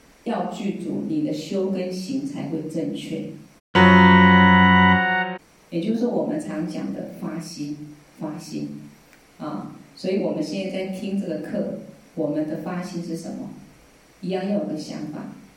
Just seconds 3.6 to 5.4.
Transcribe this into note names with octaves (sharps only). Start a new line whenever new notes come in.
F#2 F3 F#3 F#5 A#5 B5